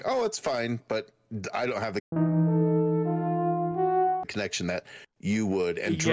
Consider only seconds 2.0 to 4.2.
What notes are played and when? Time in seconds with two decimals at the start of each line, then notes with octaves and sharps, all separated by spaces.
2.12 E3 D#4
2.47 A4
3.05 F4
3.76 F#4